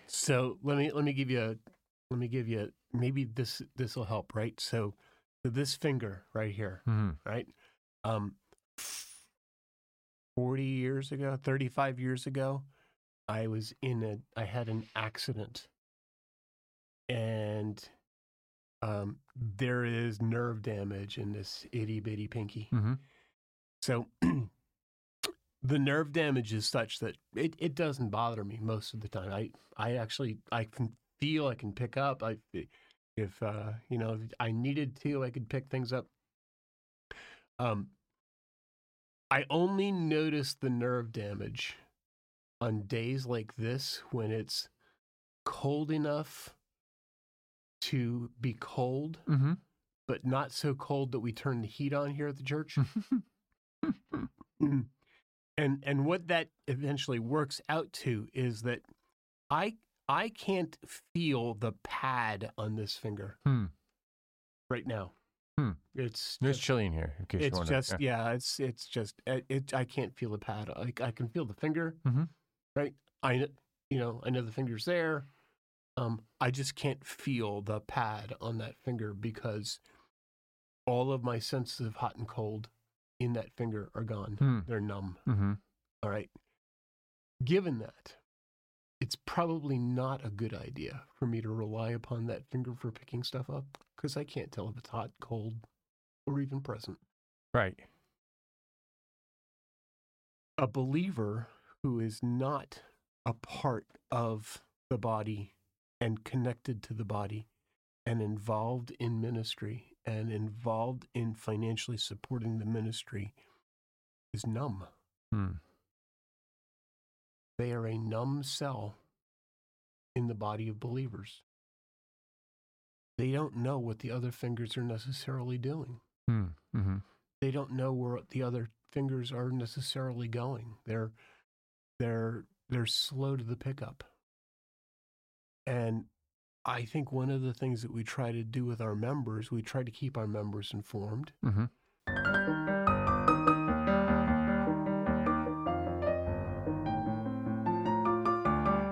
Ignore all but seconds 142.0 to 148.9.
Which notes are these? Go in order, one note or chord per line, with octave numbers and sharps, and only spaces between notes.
G1 A6
G6
G3 F6
G6
D#3
G3
G1 D#6
G1 D6
D#3 D#6
D#3 D#6
D#2
G3
D#2
D#2
G3
D#3
G3
D#2
D#3 D6
D#3
F2 F5
F2
D5
F2 D#5
G1
G1
D#3
A2 G5
A2
C4
A2
F3 A5
A2 A#5
F4 D6
F4 D6
D2 D6
G3 D6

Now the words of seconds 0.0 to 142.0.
So let me let me give you a let me give you a, maybe this this will help, right? So, this finger right here, Mm-hmm. right? Um, 40 years ago, 35 years ago, I was in a, I had an accident. And um, there is nerve damage in this itty bitty pinky. Mm-hmm. So the nerve damage is such that it, it doesn't bother me most of the time. I I actually I can feel I can pick up. I if uh, you know if I needed to, I could pick things up. Um, I only notice the nerve damage on days like this when it's cold enough to be cold, Mm-hmm. but not so cold that we turn the heat on here at the church. And and what that eventually works out to is that I I can't feel the pad on this finger Hmm. right now. Hmm. It's It's just, chilly in here. In case it's you just yeah. it's it's just it, it I can't feel the pad. I I can feel the finger, Mhm. right? I you know I know the finger's there. Um, I just can't feel the pad on that finger because all of my senses of hot and cold in that finger are gone. Hmm. They're numb. Mm-hmm. All right. Given that, it's probably not a good idea for me to rely upon that finger for picking stuff up because I can't tell if it's hot, cold, or even present. Right. A believer who is not a part of the body and connected to the body and involved in ministry and involved in financially supporting the ministry is numb. Hmm. They are a numb cell in the body of believers. They don't know what the other fingers are necessarily doing. Hmm. Mm-hmm. They don't know where the other fingers are necessarily going. They're they're they're slow to the pickup. And I think one of the things that we try to do with our members, we try to keep our members informed. Mm-hmm.